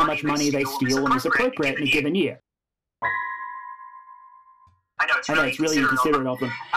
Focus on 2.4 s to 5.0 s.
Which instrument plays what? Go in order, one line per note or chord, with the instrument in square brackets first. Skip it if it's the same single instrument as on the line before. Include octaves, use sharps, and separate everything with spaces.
[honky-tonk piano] B5 C6 G#6 A#6 B6